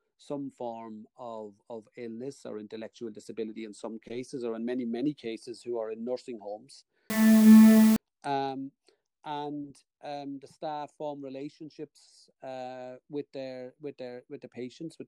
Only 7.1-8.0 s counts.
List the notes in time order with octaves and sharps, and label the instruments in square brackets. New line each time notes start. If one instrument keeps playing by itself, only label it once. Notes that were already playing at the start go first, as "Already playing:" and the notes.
Already playing: [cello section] A3
A3